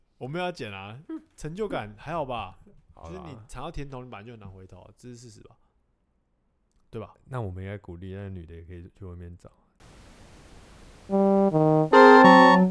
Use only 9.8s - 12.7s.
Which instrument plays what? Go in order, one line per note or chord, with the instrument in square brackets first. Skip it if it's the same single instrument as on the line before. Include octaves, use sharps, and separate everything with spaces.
[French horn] G3
D#3
[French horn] C4 [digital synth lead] G#4 [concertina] A#4 C5 [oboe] A5
[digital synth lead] F#3 [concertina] A#5 C#6